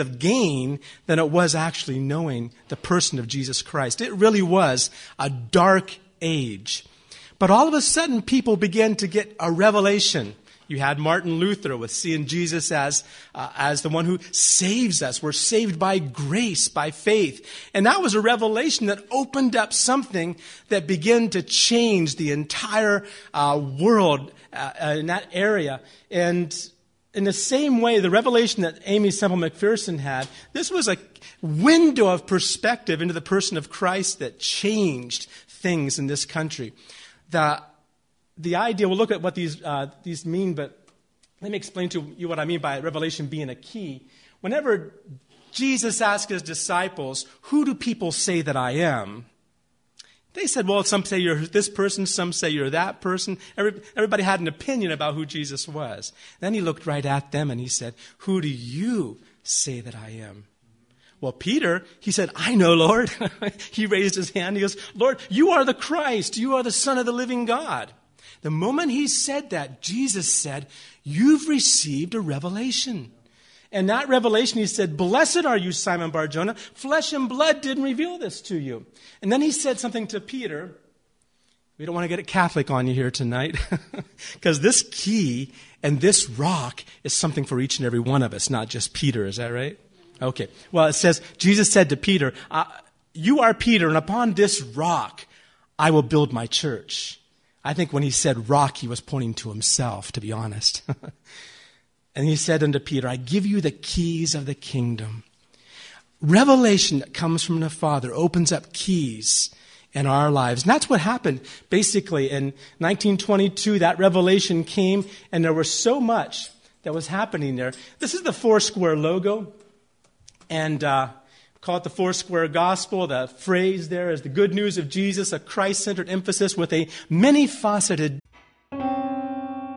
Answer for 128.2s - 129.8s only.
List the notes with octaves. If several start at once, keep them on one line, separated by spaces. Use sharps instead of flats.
C#4
C4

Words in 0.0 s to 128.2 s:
of gain than it was actually knowing the person of Jesus Christ. It really was a dark age. But all of a sudden, people began to get a revelation you had Martin Luther with seeing Jesus as, uh, as the one who saves us. We're saved by grace, by faith. And that was a revelation that opened up something that began to change the entire uh, world uh, in that area. And in the same way, the revelation that Aimee Semple McPherson had, this was a window of perspective into the person of Christ that changed things in this country. The the idea, we'll look at what these, uh, these mean, but let me explain to you what I mean by revelation being a key. Whenever Jesus asked his disciples, Who do people say that I am? They said, Well, some say you're this person, some say you're that person. Every, everybody had an opinion about who Jesus was. Then he looked right at them and he said, Who do you say that I am? Well, Peter, he said, I know, Lord. he raised his hand. He goes, Lord, you are the Christ. You are the Son of the living God. The moment he said that, Jesus said, You've received a revelation. And that revelation, he said, Blessed are you, Simon Barjona. Flesh and blood didn't reveal this to you. And then he said something to Peter. We don't want to get it Catholic on you here tonight. Because this key and this rock is something for each and every one of us, not just Peter. Is that right? Okay. Well, it says, Jesus said to Peter, You are Peter, and upon this rock I will build my church. I think when he said rock, he was pointing to himself, to be honest. and he said unto Peter, I give you the keys of the kingdom. Revelation that comes from the Father opens up keys in our lives. And that's what happened basically in 1922. That revelation came, and there was so much that was happening there. This is the Foursquare logo. And uh, call it the Foursquare Gospel. The phrase there is the good news of Jesus, a Christ centered emphasis with a many faceted